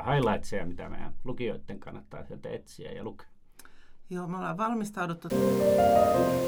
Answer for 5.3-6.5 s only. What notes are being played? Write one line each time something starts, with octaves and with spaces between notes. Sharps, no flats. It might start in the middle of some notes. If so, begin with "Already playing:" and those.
Already playing: C3 G3 A#3 C5
C5
D5
F5
D#5
C3 F3 C4 C5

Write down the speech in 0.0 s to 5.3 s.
highlightseja, mitä meidän lukijoiden kannattaa sieltä etsiä ja lukea? Joo, me ollaan valmistauduttu